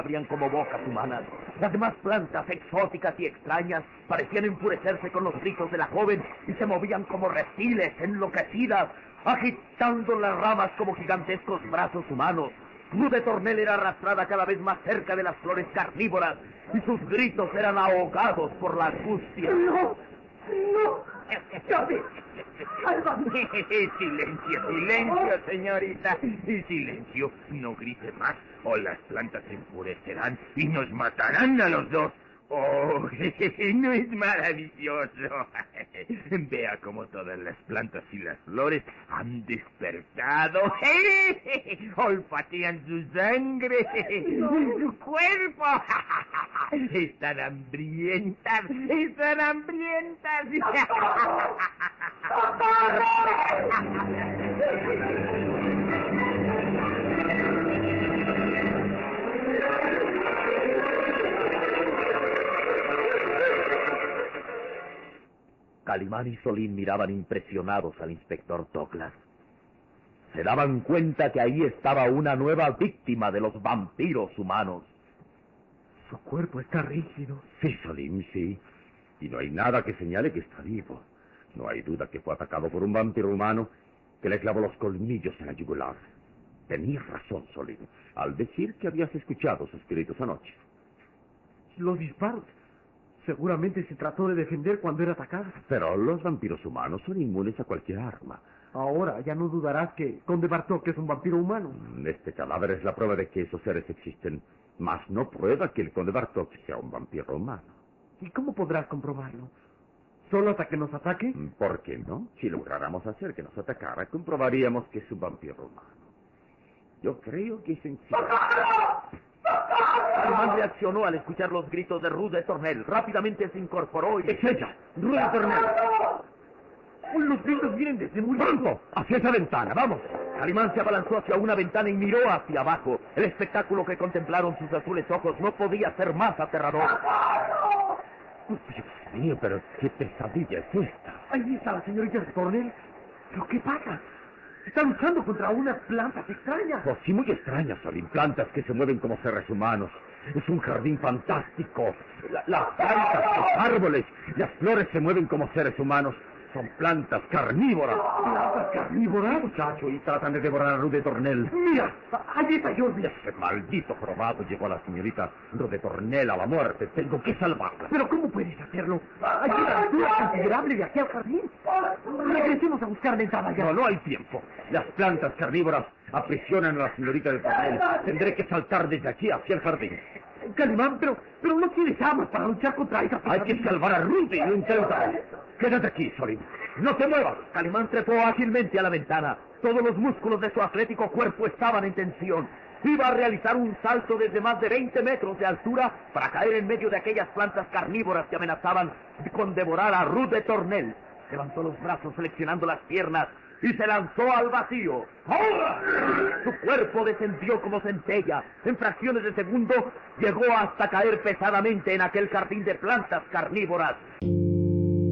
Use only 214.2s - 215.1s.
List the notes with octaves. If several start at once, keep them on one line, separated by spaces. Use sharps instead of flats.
G2 D3 F3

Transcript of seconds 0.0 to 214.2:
abrían como bocas humanas. Las demás plantas exóticas y extrañas parecían enfurecerse con los gritos de la joven y se movían como reptiles enloquecidas, agitando las ramas como gigantescos brazos humanos. Rude Tornel era arrastrada cada vez más cerca de las flores carnívoras y sus gritos eran ahogados por la angustia. ¡No! ¡No! ¡Sálvame! silencio, silencio, señorita. Y silencio, no grite más o las plantas se enfurecerán y nos matarán a los dos. Oh, no es maravilloso. Vea cómo todas las plantas y las flores han despertado. Olfatean su sangre y su cuerpo. Están hambrientas, están hambrientas. Calimán y Solín miraban impresionados al inspector Douglas. Se daban cuenta que ahí estaba una nueva víctima de los vampiros humanos. Su cuerpo está rígido. Sí, Solim, sí. Y no hay nada que señale que está vivo. No hay duda que fue atacado por un vampiro humano que le clavó los colmillos en la yugular. Tenías razón, Solim, al decir que habías escuchado sus gritos anoche. Los disparos. Seguramente se trató de defender cuando era atacada. Pero los vampiros humanos son inmunes a cualquier arma. Ahora ya no dudarás que Conde Bartok es un vampiro humano. Este cadáver es la prueba de que esos seres existen, mas no prueba que el Conde Bartok sea un vampiro humano. ¿Y cómo podrás comprobarlo? ¿Solo hasta que nos ataque? ¿Por qué no? Si lográramos hacer que nos atacara, comprobaríamos que es un vampiro humano. Yo creo que es sencillo. Calimán reaccionó al escuchar los gritos de Ruth de Tornel. Rápidamente se incorporó y... ¡Es ella! ¡Ruth de Tornel! Los gritos vienen desde muy ¡Pronto! ¡Hacia esa ventana! ¡Vamos! Calimán se abalanzó hacia una ventana y miró hacia abajo. El espectáculo que contemplaron sus azules ojos no podía ser más aterrador. Dios mío, pero qué pesadilla es esta. Ahí está la señorita de Tornel. ¿Pero qué pasa? Está luchando contra unas plantas extrañas. Oh, sí, muy extrañas, Salim. Plantas que se mueven como seres humanos. Es un jardín fantástico. La- las plantas, los árboles, las flores se mueven como seres humanos. Son plantas carnívoras. ¿Plantas carnívoras? Muchacho, y tratan de devorar a Ruth de Tornel. Mira, ahí está Jordi. Ese maldito jorobado llevó a la señorita Ruth de Tornel a la muerte. Tengo que salvarla. ¿Pero cómo puedes hacerlo? Hay una altura considerable de aquí al jardín. Regresemos a buscar la entrada ya. No, no hay tiempo. Las plantas carnívoras aprisionan a la señorita de Tornel. Tendré que saltar desde aquí hacia el jardín. Calimán, pero, pero no tienes armas para luchar contra esa Hay que salvar a Ruth y intentaré. Quédate aquí, Sorin. No te muevas. Calimán trepó ágilmente a la ventana. Todos los músculos de su atlético cuerpo estaban en tensión. Iba a realizar un salto desde más de 20 metros de altura para caer en medio de aquellas plantas carnívoras que amenazaban con devorar a Ruth de Tornel. Levantó los brazos flexionando las piernas y se lanzó al vacío. ¡Ahora! Su cuerpo descendió como centella. En fracciones de segundo llegó hasta caer pesadamente en aquel jardín de plantas carnívoras.